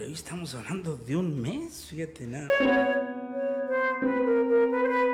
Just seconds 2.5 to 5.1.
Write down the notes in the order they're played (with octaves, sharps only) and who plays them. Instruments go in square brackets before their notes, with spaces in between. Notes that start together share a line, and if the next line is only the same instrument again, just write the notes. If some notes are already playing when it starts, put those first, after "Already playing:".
Already playing: [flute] C#5
[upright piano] C4
B3
[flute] C#5
C5
[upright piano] C4 [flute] B4
[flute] A#4
A#4
B4
C5
B4